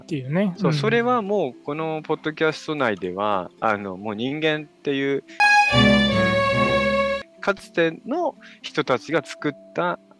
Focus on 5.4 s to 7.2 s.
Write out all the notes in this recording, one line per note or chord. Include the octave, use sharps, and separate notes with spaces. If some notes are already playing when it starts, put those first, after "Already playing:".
Already playing: G#5
C#2 B2 G#3 D5
A2 F#3 A3 C#5
C#2 B2 G#3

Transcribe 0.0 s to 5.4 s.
ていうね。そう、んそれはもうこのポッドキャスト内では、あの、もう人間っていう、